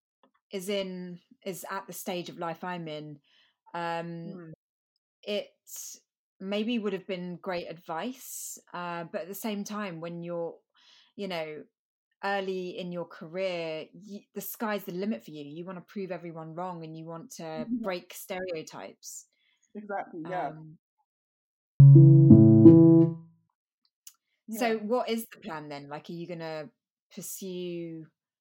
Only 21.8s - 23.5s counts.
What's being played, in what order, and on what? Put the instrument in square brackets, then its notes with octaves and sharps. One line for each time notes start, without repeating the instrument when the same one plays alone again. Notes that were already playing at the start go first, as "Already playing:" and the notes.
Already playing: [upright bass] C#3
[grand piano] E3
A2
E3